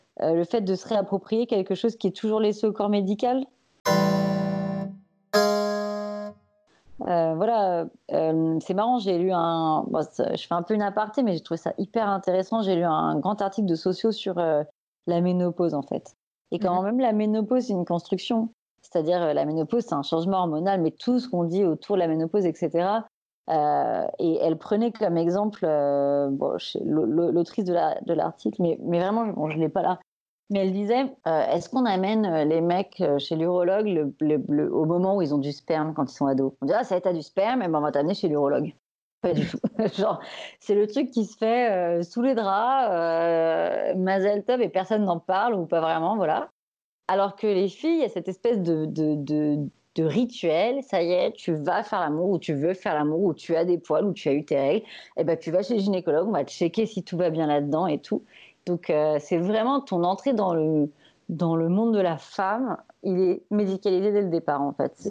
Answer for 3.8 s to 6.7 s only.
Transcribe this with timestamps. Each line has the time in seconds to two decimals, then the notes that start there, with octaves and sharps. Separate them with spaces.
3.86 A1 G3 B4 C6
5.34 G#3 G#4 F5 G#5